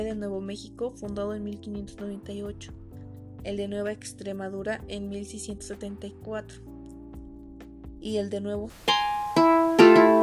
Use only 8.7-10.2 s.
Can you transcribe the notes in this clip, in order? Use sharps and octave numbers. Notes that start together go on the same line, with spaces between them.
G#5 A#5 C6 D6
E4
A3 F4 G4 A4
E4